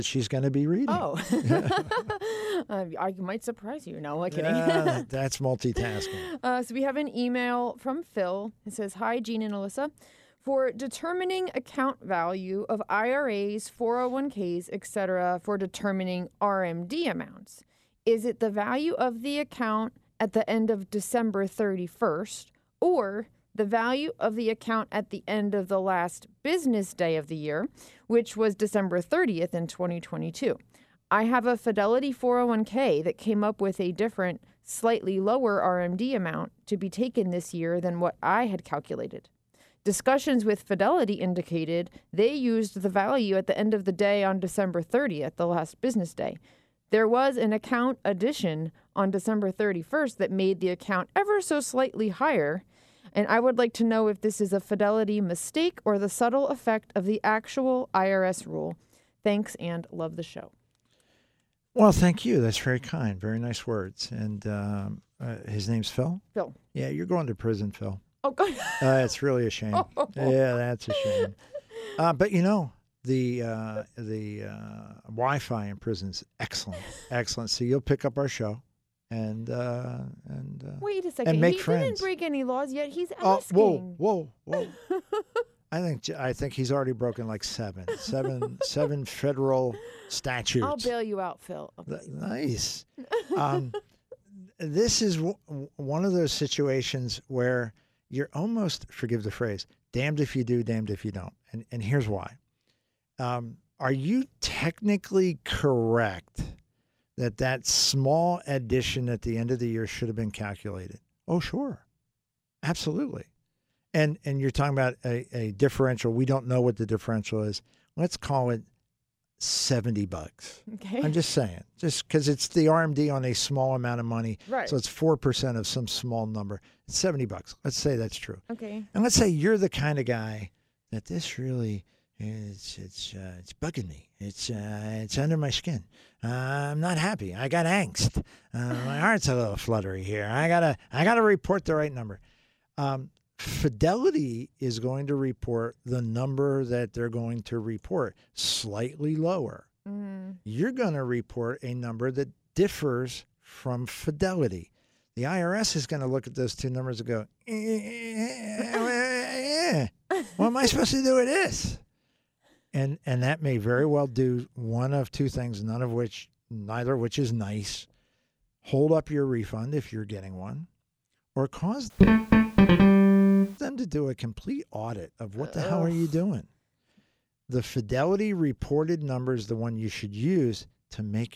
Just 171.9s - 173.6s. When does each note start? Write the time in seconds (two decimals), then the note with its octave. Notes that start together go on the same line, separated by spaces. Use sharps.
172.01 G3
172.07 A3
172.32 A3
172.58 G3
172.69 F3
172.79 G3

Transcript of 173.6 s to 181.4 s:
them to do a complete audit of what the hell are you doing. The Fidelity reported number is the one you should use to make